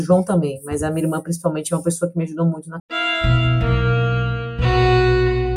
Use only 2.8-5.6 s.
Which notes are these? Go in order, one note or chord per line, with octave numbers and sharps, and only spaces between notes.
E4 F5
B2
B1 A#3
A#1 B2 F#4 B4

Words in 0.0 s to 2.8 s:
João também, mas a minha irmã principalmente é uma pessoa que me ajudou muito na